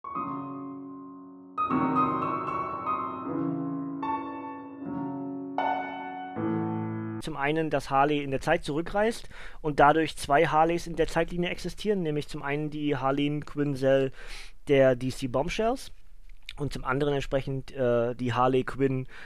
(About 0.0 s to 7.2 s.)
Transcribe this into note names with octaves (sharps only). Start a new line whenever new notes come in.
C#6
C#3 F#3 C6 D#6
D#6
C3 D#3 F#3 C#6 E6
C6 D#6
C#6 E6
C#6 E6
C6 D#6
C#3 E3
A5 C#6
C#3 F#3
F#5 A5
A2 E3